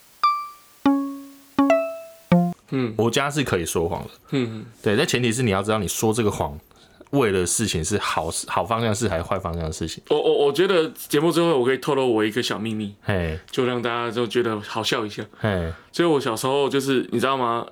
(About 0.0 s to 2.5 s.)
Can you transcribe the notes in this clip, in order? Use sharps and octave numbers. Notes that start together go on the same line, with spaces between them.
D6
C#4
C#4
E5
F3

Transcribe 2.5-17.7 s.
嗯。我家是可以说谎的，嗯，对，但前提是你要知道你说这个谎为了事情是好事好方向的事还是坏方向的事情。我我我觉得节目最后我可以透露我一个小秘密，嘿，就让大家就觉得好笑一下。嘿，所以我小时候就是你知道吗？